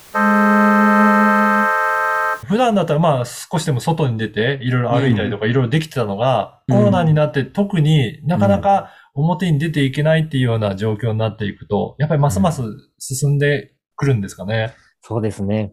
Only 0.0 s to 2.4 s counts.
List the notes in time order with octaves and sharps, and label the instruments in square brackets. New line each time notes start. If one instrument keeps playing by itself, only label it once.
[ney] G#3 [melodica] A4 C5 D#5